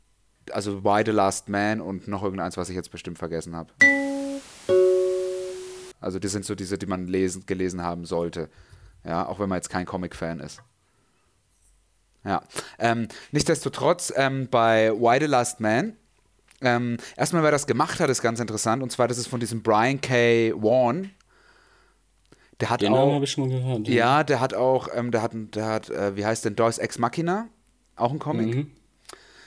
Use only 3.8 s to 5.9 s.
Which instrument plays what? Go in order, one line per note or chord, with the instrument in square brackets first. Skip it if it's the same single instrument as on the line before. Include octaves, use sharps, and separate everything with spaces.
[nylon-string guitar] C#4 [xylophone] B6
[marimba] F#4 [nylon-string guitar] C#5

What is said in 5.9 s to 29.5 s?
Also das sind so diese, die man lesen, gelesen haben sollte. Ja, auch wenn man jetzt kein Comic-Fan ist. Ja. Ähm, nichtsdestotrotz, ähm, bei Why the Last Man, ähm, erstmal, wer das gemacht hat, ist ganz interessant. Und zwar, das ist von diesem Brian K. Vaughan. Der hat Den auch. habe ich schon mal gehört. Ja, ja der hat auch, ähm, der hat, der hat äh, wie heißt denn, Deus Ex Machina? Auch ein Comic. Mhm.